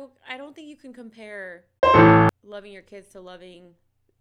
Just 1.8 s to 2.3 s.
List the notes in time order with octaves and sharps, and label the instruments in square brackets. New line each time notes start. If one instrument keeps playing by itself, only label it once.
[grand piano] C5
A1 A2 E3 A4